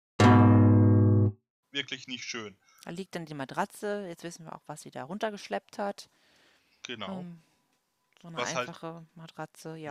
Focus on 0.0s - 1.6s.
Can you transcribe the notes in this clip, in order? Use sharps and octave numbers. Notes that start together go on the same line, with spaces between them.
G#2 B2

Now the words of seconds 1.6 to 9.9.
Wirklich nicht schön. Da liegt dann die Matratze, jetzt wissen wir auch, was sie da runtergeschleppt hat. Genau. Ähm, So eine Was halt einfache Matratze, ja.